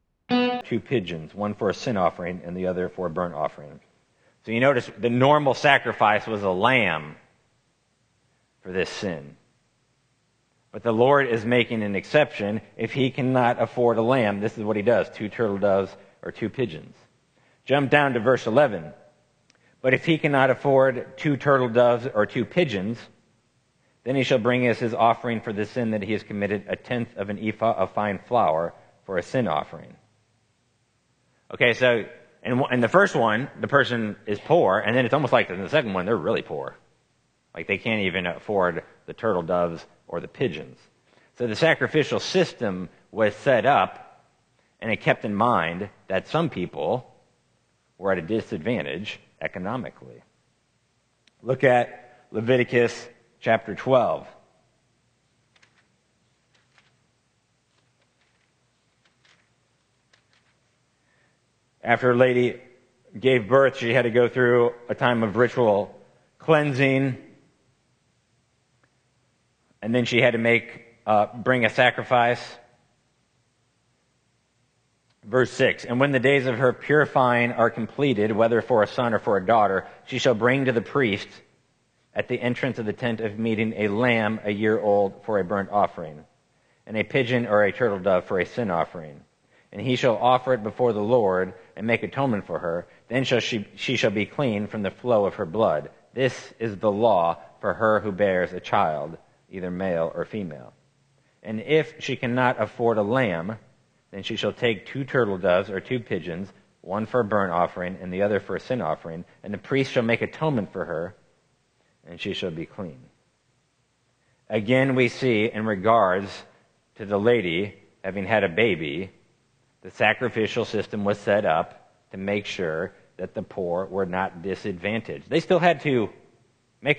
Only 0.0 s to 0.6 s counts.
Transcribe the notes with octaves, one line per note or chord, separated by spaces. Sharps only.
B3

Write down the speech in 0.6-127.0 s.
two pigeons, one for a sin offering and the other for a burnt offering. So you notice the normal sacrifice was a lamb for this sin. But the Lord is making an exception. If he cannot afford a lamb, this is what he does two turtle doves or two pigeons. Jump down to verse 11. But if he cannot afford two turtle doves or two pigeons, then he shall bring as his offering for the sin that he has committed a tenth of an ephah of fine flour for a sin offering. Okay, so and in the first one, the person is poor, and then it's almost like in the second one, they're really poor. Like they can't even afford the turtle doves or the pigeons. So the sacrificial system was set up, and it kept in mind that some people were at a disadvantage economically. Look at Leviticus chapter 12. After a lady gave birth, she had to go through a time of ritual cleansing. And then she had to make, uh, bring a sacrifice. Verse 6 And when the days of her purifying are completed, whether for a son or for a daughter, she shall bring to the priest at the entrance of the tent of meeting a lamb a year old for a burnt offering, and a pigeon or a turtle dove for a sin offering and he shall offer it before the Lord and make atonement for her. Then shall she, she shall be clean from the flow of her blood. This is the law for her who bears a child, either male or female. And if she cannot afford a lamb, then she shall take two turtle doves or two pigeons, one for a burnt offering and the other for a sin offering, and the priest shall make atonement for her, and she shall be clean. Again, we see in regards to the lady having had a baby, the sacrificial system was set up to make sure that the poor were not disadvantaged. They still had to make